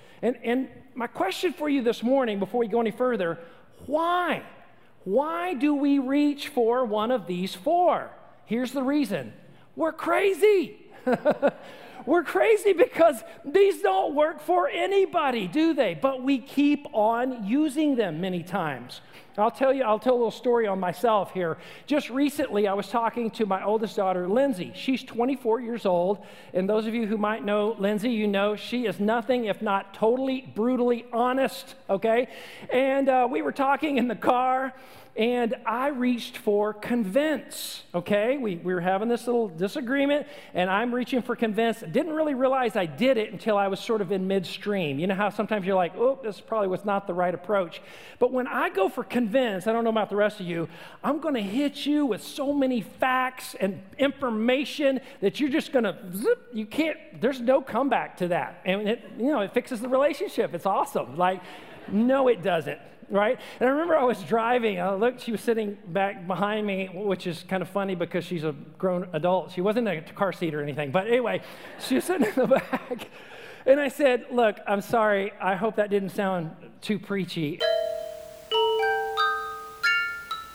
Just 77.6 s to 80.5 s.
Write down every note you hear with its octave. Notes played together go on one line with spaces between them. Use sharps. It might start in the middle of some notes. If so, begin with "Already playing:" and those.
A#4 D#5 E5 G#6
A4 A#5
G5 G6
D#6 E6 G6
F6 G#6 A6 C#7 F7
E6